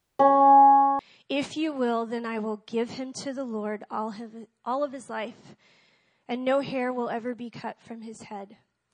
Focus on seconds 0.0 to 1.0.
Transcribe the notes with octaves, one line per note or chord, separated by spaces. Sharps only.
C#4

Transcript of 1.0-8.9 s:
If you will, then I will give him to the Lord all, all of his life, and no hair will ever be cut from his head.